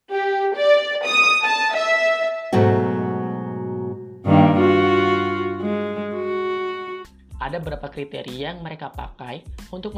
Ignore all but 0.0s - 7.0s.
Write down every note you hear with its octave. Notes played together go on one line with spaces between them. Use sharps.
G4
D5
D#6
A5
E5
G#2 B2 F#3 A3 F#4
G2 D#3 A#3
F4 F#4
G#3
F#4